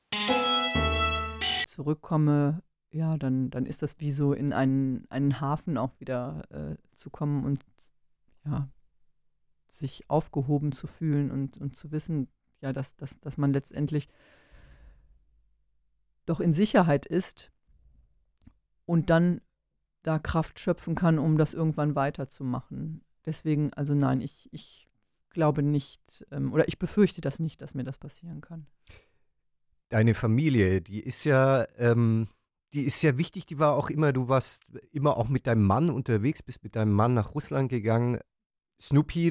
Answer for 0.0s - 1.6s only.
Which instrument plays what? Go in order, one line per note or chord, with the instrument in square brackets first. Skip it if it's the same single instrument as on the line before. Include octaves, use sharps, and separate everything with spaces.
[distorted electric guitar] G#3
[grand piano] B3 B4 G#5 [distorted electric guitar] E5
[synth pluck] D#2 [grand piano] A3
[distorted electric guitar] G4 F#5